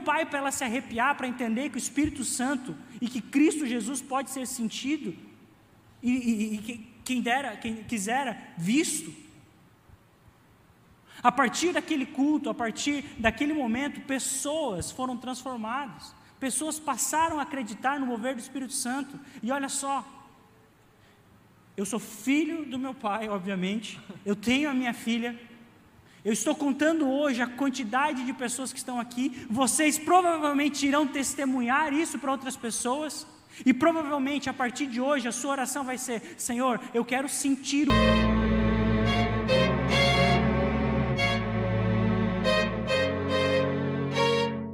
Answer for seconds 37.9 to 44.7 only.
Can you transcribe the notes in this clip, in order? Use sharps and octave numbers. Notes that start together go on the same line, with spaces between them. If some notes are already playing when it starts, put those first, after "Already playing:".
Already playing: A#1 A2 A3 C5 D#5
C#5 F5
C#2 C3 F#3 A3 C5 D#5
C#5 F5
A1 A2 F#3 A3 C#5 F5
C5 D#5
F#2 C#3 A3 C5 D#5
C5 D#5
A#4 C#5